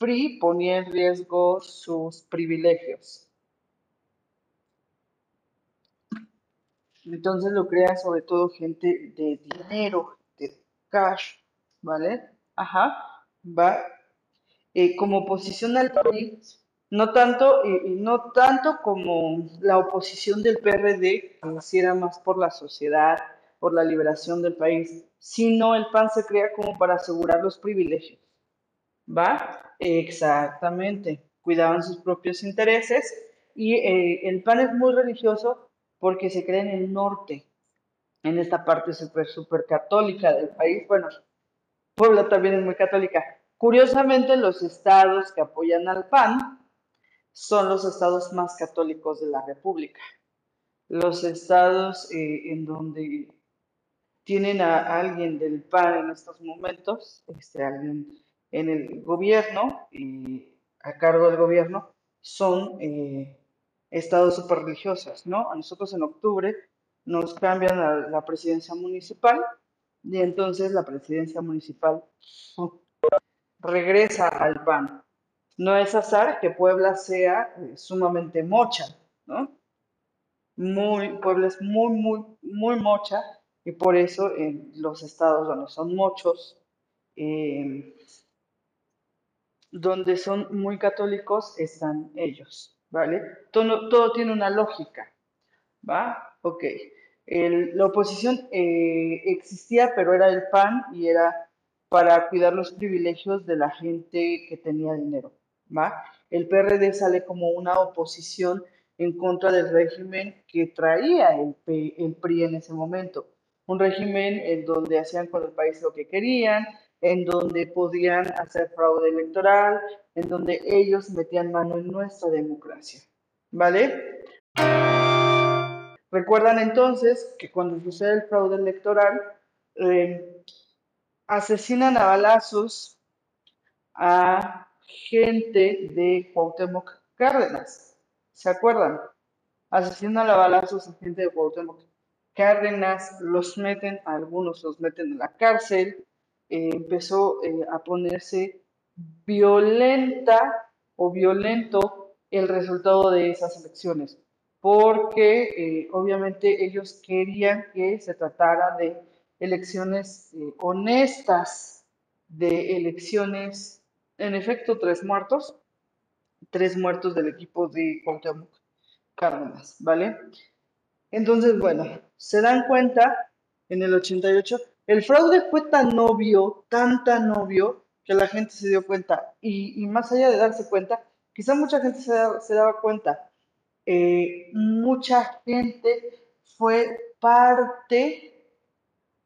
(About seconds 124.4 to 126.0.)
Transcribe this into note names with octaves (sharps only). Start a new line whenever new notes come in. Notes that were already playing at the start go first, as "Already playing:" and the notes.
C3 C4 D#4 F4 A#5 D6